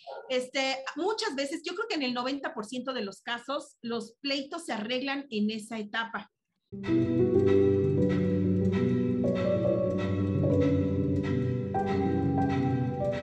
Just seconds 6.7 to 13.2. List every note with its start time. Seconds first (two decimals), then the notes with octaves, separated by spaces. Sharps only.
6.72 G3
6.87 B2 E4
7.03 B2 E4
7.19 G3 F#4
7.34 G2 G4
7.50 G2
7.66 G3
7.82 D3
7.97 F#3 B4
8.13 G2
8.29 G2
8.44 F#3
8.61 G3
8.76 B2
8.92 B2
9.08 G3
9.23 F#3 C#5
9.39 A2
9.45 D5
9.54 A2
9.65 C#5
9.70 F#3
9.86 G2
10.02 G2
10.18 G3
10.34 D3
10.43 C#5
10.49 F#2 B4
10.64 F#2
10.81 G3
10.96 D3
11.12 G3
11.28 B2
11.43 B2
11.59 G3
11.74 G3 G5
11.91 F#2
12.05 E3
12.22 C#3
12.38 G3 G5
12.54 B2
12.69 B2
12.85 G3
13.00 D5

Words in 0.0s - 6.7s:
Este, muchas veces, yo creo que en el 90% de los casos, los pleitos se arreglan en esa etapa.